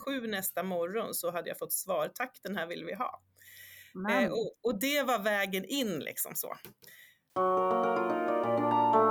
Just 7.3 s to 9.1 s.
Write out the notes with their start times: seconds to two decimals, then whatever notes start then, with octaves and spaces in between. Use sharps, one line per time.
7.36 F#3
7.57 A#4
7.71 A#3
7.83 A#4
7.96 F4
8.10 D#4
8.28 D5
8.43 A#2
8.57 D4
8.71 A#5
8.93 A3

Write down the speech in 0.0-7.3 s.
sju nästa morgon så hade jag fått svar, tack den här vill vi ha. Eh, och, och, det var vägen in liksom så.